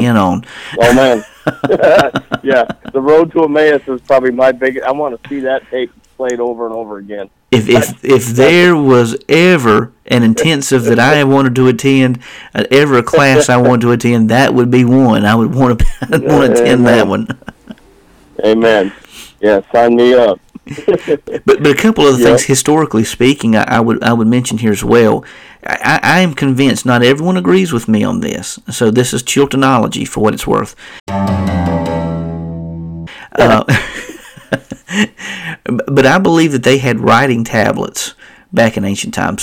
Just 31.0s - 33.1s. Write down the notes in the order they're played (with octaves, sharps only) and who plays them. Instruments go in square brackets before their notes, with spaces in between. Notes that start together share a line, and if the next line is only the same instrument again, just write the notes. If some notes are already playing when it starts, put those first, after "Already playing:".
[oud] G2
F#2
F2
E2
E2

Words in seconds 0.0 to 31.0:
be in on. Oh man. yeah, the road to Emmaus is probably my biggest. I want to see that tape played over and over again if if if there was ever an intensive that I wanted to attend, uh, ever a class I wanted to attend, that would be one. I would want to want to attend that one. Amen. Yeah, sign me up. but but a couple of things historically speaking, I, I, would I would mention here as well. I, I am convinced not everyone agrees with me on this, so this is Chiltonology for what it's worth.